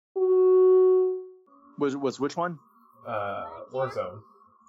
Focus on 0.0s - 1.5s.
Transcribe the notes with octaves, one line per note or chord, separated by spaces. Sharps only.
F#4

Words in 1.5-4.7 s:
Was, was which one? Uh, Warzone.